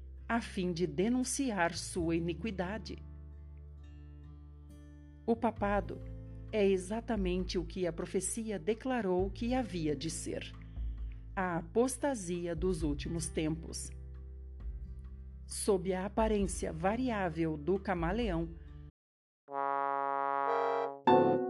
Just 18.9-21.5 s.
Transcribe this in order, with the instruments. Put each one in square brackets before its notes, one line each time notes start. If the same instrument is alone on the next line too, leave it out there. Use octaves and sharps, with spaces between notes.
[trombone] C#3
[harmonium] A#4 E5 G5
[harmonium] A2 D3 F3 [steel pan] B3 C4 F#4 [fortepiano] A5